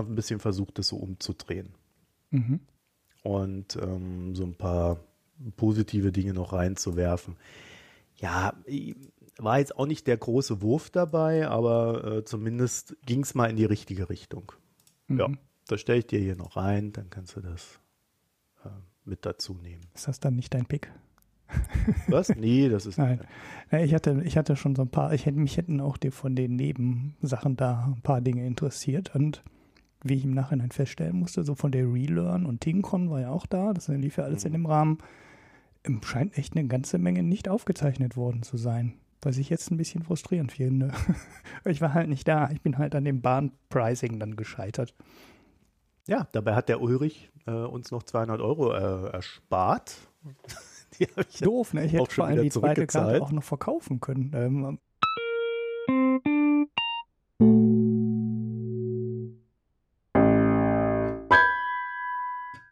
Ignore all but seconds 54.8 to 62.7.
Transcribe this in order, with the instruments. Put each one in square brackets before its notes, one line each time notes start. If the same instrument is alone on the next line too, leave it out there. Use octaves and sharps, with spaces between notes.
[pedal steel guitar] E6
A#4
C4
D4
A#5
[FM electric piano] A#2 A3 F#4
[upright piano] A1
B5 G6 G#6